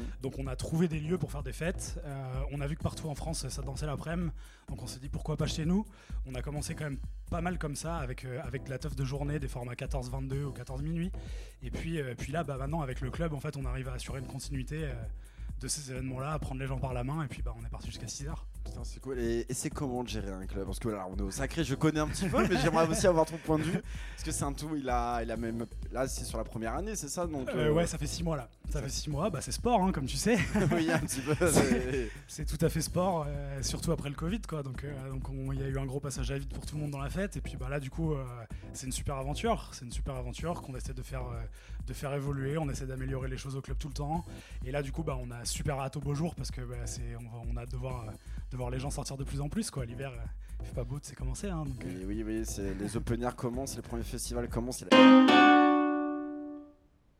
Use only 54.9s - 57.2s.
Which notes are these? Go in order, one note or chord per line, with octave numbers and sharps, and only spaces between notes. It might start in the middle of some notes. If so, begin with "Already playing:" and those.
C4 D#4
D4 F#4